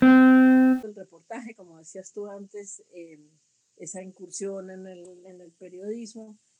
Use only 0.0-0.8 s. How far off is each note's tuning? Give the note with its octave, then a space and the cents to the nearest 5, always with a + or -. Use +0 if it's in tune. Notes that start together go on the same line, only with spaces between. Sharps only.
C4 -20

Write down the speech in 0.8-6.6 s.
El reportaje, como decías tú antes, em, esa incursión en el, en el, periodismo